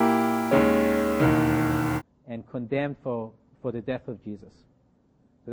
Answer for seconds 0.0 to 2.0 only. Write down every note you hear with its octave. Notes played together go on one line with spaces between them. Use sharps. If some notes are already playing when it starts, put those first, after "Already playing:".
Already playing: A#2 A#3 E4 G4 A#4
D#2 D#3 G#3 C#4
E1 D#2 D#3